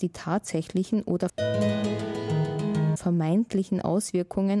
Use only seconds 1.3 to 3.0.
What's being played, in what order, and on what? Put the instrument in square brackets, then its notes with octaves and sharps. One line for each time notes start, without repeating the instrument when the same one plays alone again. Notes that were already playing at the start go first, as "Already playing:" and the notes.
[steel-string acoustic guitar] A2 B4 D#5
G#3
B4 D#5
A2
B3 E4 G#4
A2
B3
D#3
D#3
G#3
D#3